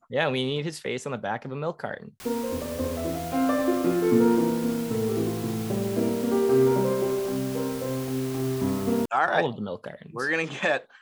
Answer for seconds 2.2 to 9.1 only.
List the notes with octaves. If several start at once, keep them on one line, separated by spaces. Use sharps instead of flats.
A#3 A#4
C5
E2
D5
E2 C5
E5
E3
F5
C4 F5
D5
C4
F4
F3 F4
A4
A#2
A#4
E3 A#4
A#3
A2 A4
G4
E3
F4
A2
G3
A#3 E4
A#3
G4
C3 G4
A#4
G3
C5
G3
C3
C4 A#4
C3 C5
C3
C3
G2
A#3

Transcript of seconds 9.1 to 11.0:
All right. All of the milk cartons. We're gonna get